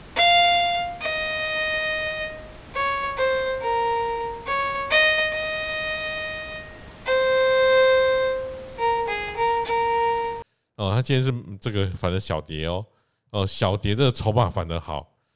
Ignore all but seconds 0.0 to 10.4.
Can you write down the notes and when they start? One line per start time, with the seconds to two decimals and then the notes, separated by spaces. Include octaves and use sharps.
0.16 F5
1.02 D#5
2.75 C#5
3.18 C5
3.61 A#4
4.47 C#5
4.90 D#5
5.33 D#5
7.06 C5
8.79 A#4
9.08 G#4
9.37 A#4
9.65 A#4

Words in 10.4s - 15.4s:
哦，它今天是这个反正小跌哦哦，小跌的筹码反而好，